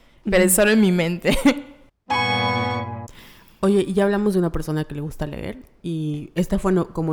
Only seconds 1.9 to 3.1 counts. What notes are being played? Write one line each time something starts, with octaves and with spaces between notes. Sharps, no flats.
G2 A#2 B3 G#5 B5 C#6